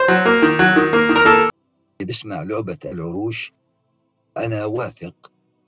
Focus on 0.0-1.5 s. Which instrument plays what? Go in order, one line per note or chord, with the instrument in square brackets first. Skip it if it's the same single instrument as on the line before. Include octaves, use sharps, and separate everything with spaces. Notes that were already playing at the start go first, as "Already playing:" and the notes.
Already playing: [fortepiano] C5
F#3
A#3
D#3
F#3
D#3
A#3
D#3
A#4
A#3 A4